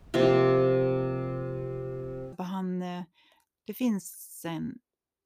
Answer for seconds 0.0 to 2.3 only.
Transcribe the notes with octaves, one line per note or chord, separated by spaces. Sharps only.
C3 F3 A#3 C4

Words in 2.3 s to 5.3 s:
på han, eh, det finns en